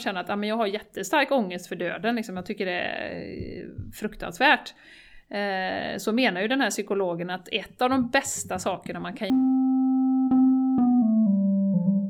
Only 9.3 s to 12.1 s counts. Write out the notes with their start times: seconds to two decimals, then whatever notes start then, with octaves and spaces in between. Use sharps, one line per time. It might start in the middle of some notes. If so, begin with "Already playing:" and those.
Already playing: C4
10.31 C4
10.78 B3
11.02 A3
11.26 G3
11.74 F3
11.86 G3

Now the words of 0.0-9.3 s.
känner att ah, men jag har jättestark ångest för döden, liksom, jag tycker det är eh, fruktansvärt. eh, Så menar ju den här psykologen att ett av de bästa sakerna man kan